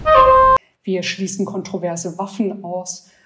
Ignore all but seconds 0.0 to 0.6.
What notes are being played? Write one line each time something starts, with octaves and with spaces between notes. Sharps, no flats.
D#5
C5
C5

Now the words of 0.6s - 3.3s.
Wir schließen kontroverse Waffen aus.